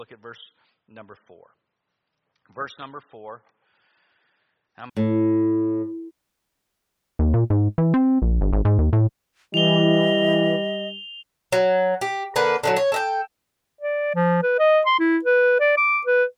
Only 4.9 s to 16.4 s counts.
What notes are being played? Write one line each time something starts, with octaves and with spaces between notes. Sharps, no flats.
A2
D#2
A#2
G#2
E3
C4
A#1
G1
G#1
G#2
D#2
A2
E3 G3 D#5 F7 G7
F#3
G4
D3 A#3 B4 F#5
D3 D#3 F#3
C#5
A4 D#5 G5
D5
F3
B4
D#5
C6
E4
B4
D5
D6
B4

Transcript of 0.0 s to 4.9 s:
look at verse number 4. Verse number 4. I'm